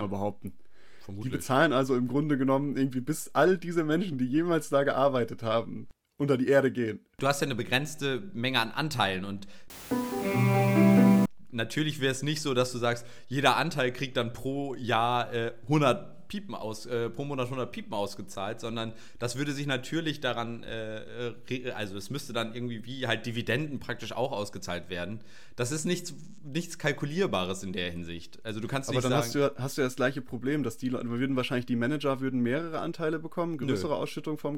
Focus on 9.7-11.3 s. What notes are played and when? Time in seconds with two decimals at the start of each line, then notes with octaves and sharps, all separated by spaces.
9.91 B3
10.12 G4
10.22 G3
10.33 B2
10.54 G4
10.75 E4
10.97 B3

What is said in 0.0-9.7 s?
mal behaupten. Die Vermutlich. bezahlen also im Grunde genommen irgendwie bis all diese Menschen, die jemals da gearbeitet haben, unter die Erde gehen. du hast ja eine begrenzte Menge an Anteilen und